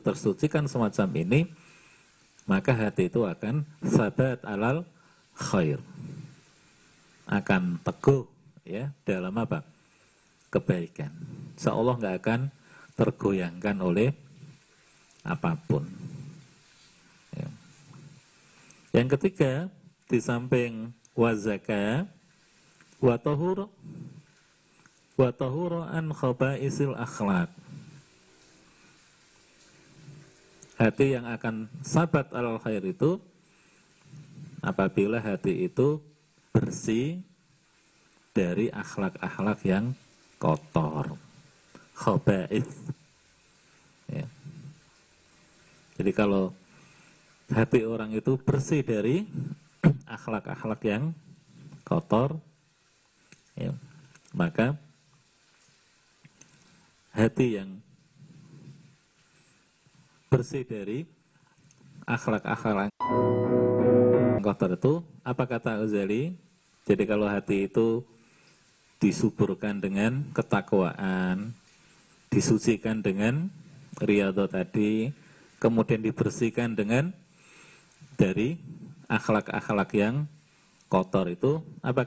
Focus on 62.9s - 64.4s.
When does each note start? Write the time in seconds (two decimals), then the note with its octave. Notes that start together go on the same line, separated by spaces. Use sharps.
63.00 B5
63.09 B1 A2 F#3 B3
63.44 B1 A2 F#3 B3
63.79 B1 A2 F#3 B3
64.13 B1 A2 F#3 B3